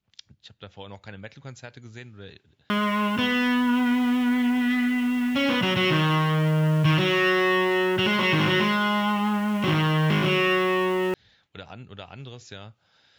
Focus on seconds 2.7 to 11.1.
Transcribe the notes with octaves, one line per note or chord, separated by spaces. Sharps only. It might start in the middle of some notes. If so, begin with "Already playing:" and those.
Already playing: G#3
B3
C#4
B3
F#3
F#3
D#3
D#3
F#3
F#3
G#3
F#3
D#3
G#3
F#3
G#3
F#3
D#3
G#3
F#3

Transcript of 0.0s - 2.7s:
Ich habe davor noch keine Metal-Konzerte gesehen oder